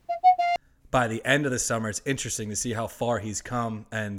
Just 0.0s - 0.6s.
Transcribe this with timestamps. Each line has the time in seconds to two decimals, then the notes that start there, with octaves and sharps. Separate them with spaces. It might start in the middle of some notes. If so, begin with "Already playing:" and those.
0.09 F5
0.23 F#5
0.39 F5